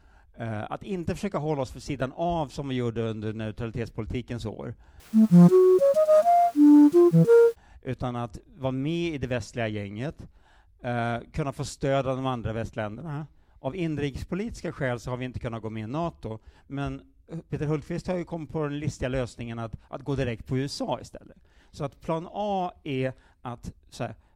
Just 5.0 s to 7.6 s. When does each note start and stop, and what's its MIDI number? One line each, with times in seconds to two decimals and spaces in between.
5.14 5.24 57
5.31 5.47 53
5.51 5.80 66
5.80 5.92 73
5.95 6.06 75
6.07 6.24 75
6.24 6.46 77
6.56 6.87 62
6.93 7.08 65
7.12 7.25 52
7.26 7.46 70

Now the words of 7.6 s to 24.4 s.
utan att vara med i det västliga gänget, uh, kunna få stöd av de andra västländerna. Av inrikespolitiska skäl så har vi inte kunnat gå med i NATO, men Peter Hultqvist har ju kommit på den listiga lösningen att, att gå direkt på USA istället. Så att plan A är att här,